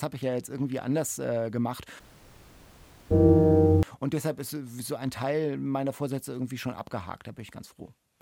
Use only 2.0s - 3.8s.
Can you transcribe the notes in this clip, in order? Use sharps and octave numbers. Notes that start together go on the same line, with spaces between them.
F#2 D#3 E3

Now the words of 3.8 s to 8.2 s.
Und deshalb ist so ein Teil meiner Vorsätze irgendwie schon abgehakt. Da bin ich ganz froh.